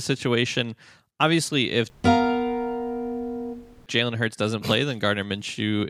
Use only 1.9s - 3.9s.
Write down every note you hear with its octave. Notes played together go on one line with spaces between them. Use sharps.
B3 A#4 F5 A#5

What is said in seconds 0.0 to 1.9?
a situation. Obviously, if